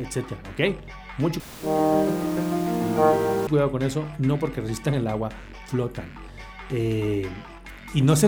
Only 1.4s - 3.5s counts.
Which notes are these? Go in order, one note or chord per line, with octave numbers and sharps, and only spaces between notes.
D#3 G3
D#4
G3
F3
D#4
F3
F4
A#3
A2
D#3 A#4
G4
G3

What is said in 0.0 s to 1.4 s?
etcétera, ¿ok? Mucho